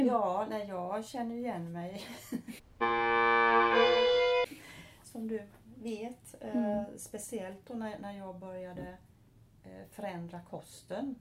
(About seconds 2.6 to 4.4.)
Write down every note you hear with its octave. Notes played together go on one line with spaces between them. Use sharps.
A#2
B4 F5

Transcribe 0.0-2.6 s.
Ja, nej, jag känner igen mig.